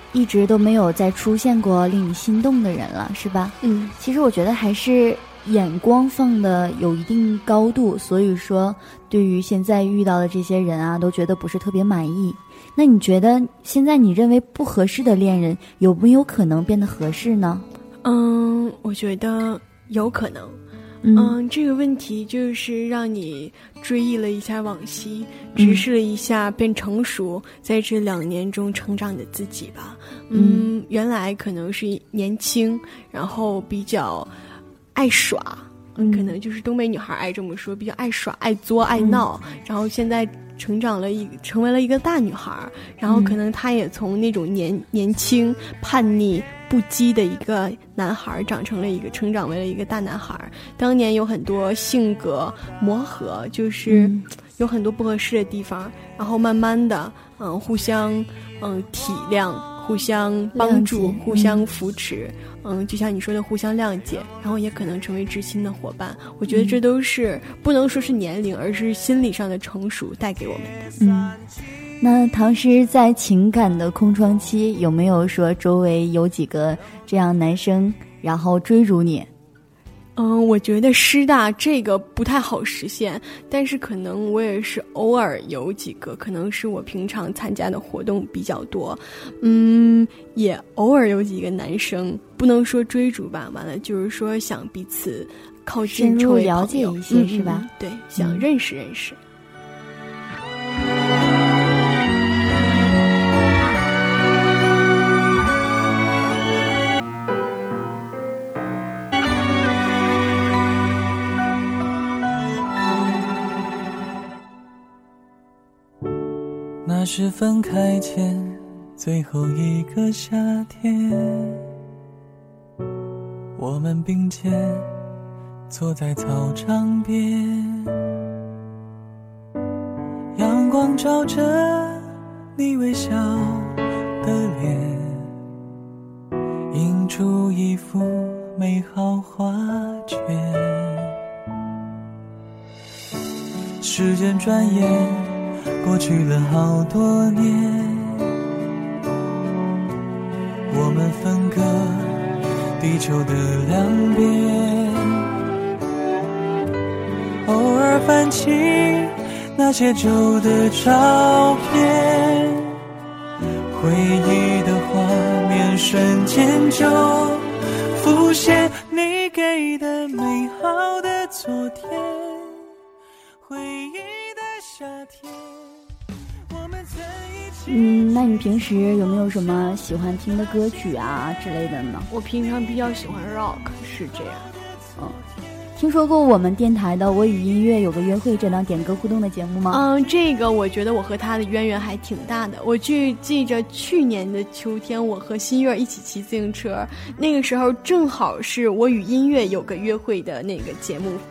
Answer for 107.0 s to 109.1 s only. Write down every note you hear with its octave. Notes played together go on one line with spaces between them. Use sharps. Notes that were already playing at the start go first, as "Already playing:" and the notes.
Already playing: A#2
G3 B4
A#2
C4
B1